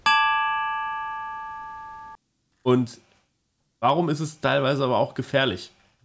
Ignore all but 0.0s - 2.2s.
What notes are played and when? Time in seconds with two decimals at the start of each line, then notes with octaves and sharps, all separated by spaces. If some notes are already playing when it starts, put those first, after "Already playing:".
0.06 A5 D6 G#6 D7 E7 F#7